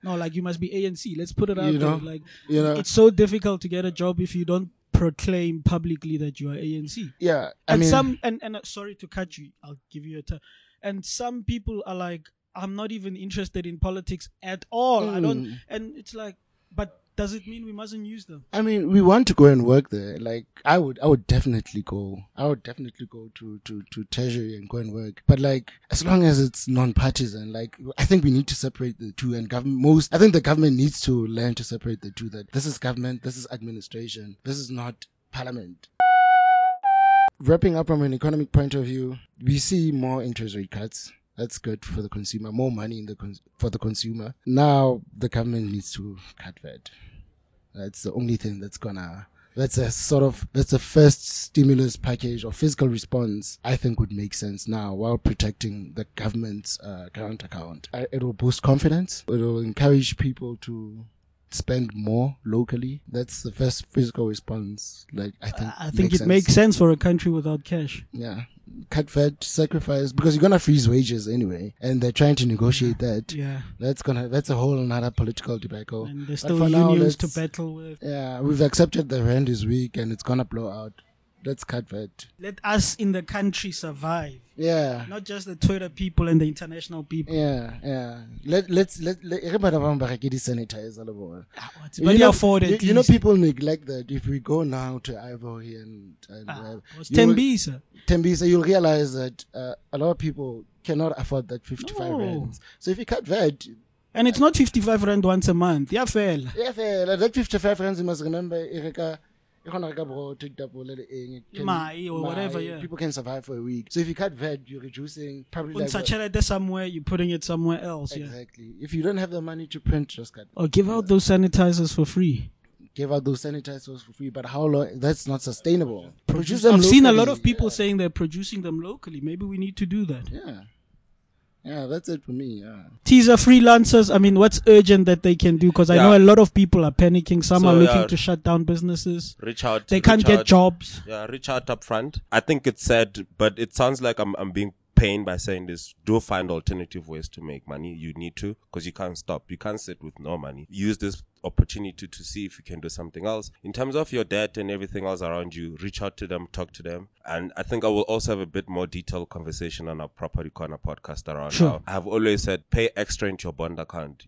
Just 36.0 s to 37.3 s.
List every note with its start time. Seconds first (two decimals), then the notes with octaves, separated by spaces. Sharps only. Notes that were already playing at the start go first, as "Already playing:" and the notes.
Already playing: F#5
36.84 G5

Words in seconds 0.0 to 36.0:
No, like you must be ANC. Let's put it out You know, there. Like you know. it's so difficult to get a job if you don't proclaim publicly that you are ANC. Yeah. I and mean, some and and uh, sorry to cut you, I'll give you a turn. And some people are like, I'm not even interested in politics at all. I Hmm. don't. And it's like, but does it mean we mustn't use them? I mean, we want to go and work there. Like, I would, I would definitely go. I would definitely go to, to, to Treasury and go and work. But like, as long as it's non-partisan, like, I think we need to separate the two and government, most, I think the government needs to learn to separate the two, that this is government, this is administration, this is not parliament.